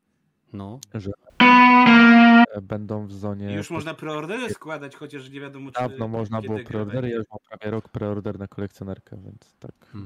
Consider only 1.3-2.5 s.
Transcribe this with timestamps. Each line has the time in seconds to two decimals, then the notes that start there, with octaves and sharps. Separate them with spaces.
1.41 B3
1.87 A#3